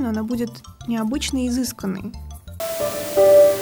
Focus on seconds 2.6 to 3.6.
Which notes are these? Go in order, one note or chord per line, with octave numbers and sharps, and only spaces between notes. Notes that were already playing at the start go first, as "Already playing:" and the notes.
Already playing: E5
D5
G4 D5